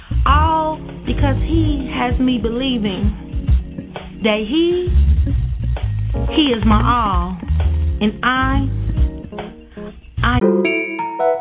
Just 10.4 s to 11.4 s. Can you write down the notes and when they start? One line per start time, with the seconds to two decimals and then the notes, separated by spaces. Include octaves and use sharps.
10.41 G3 F4 F#4 A4 C5
10.65 E4 C#7 D7 F7
10.99 A#5
11.19 B4 E5 F#5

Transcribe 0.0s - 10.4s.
All because he has me believing that he, he is my all. And I, I